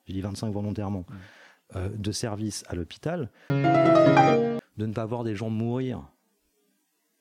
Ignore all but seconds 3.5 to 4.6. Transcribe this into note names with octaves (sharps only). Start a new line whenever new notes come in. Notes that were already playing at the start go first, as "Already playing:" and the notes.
Already playing: C#3
E3 F5
E5
E3 E5
D#5
C#3
G5
A#3